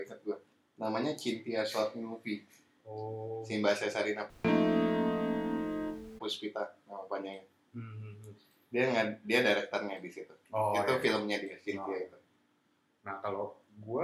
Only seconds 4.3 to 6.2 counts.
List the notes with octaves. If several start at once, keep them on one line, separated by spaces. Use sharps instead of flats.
F3 A3 A#3 C#4 D#4